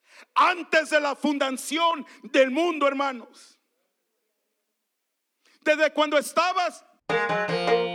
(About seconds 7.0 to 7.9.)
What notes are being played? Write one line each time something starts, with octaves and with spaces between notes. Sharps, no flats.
G#3 A#3
F#3 G#3
F3 A#3
A#3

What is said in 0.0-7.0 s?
antes de la fundación del mundo, hermanos. Desde cuando estabas